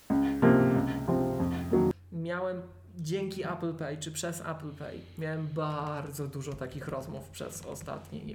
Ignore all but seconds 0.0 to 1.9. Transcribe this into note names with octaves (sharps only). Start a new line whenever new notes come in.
C#2
C3 F3 A#3
C#2
C3 F3 C4
F2
D#3 F#3 A#3